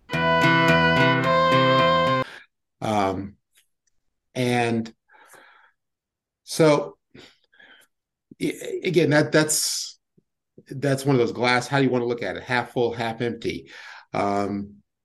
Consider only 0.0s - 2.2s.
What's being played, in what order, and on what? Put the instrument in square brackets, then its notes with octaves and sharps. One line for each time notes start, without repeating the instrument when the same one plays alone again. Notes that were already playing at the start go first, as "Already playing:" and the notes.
[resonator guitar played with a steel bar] E2 [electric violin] B4
[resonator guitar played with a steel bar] C3 E3
E2
C3 E3
[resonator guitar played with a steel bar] E2 [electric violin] C5
[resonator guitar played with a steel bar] C3 E3
E2
C3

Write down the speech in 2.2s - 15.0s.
Um, and so again, that that's that's one of those glass. How do you want to look at it? Half full, half empty. Um,